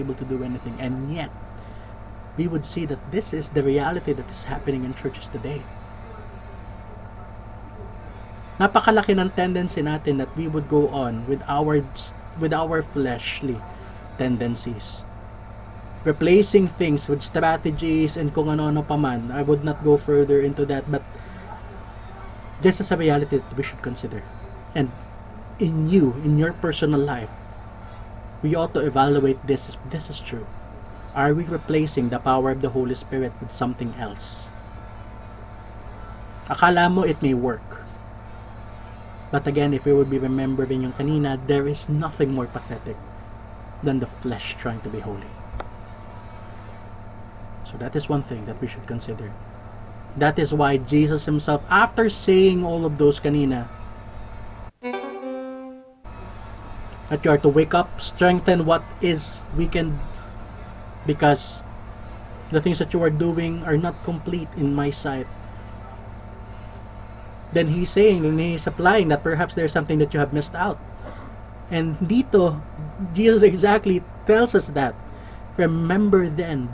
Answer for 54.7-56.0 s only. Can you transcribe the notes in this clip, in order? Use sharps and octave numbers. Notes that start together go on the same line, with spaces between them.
B3
G4
C#4
G4
C4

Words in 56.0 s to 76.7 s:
that you are to wake up, strengthen what is weakened, because the things that you are doing are not complete in my sight. Then he's saying, and he's applying that perhaps there's something that you have missed out. And dito, Jesus exactly tells us that. Remember then